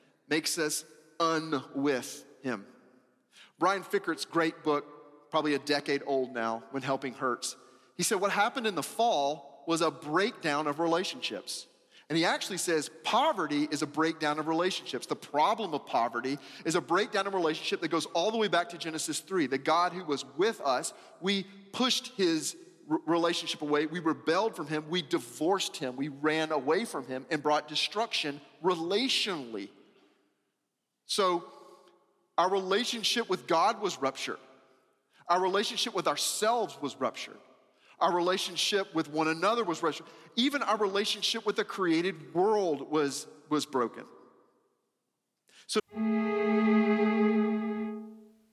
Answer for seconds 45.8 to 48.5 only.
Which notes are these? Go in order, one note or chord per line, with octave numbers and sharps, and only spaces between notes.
A3 G#4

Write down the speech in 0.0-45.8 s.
makes us unwith him. Brian Fikkert's great book, probably a decade old now, When Helping Hurts, he said what happened in the fall was a breakdown of relationships. And he actually says poverty is a breakdown of relationships. The problem of poverty is a breakdown of relationship that goes all the way back to Genesis 3. The God who was with us, we pushed his relationship away. We rebelled from him. We divorced him. We ran away from him and brought destruction relationally. So our relationship with God was ruptured. Our relationship with ourselves was ruptured. Our relationship with one another was ruptured. Even our relationship with the created world was, was broken. So,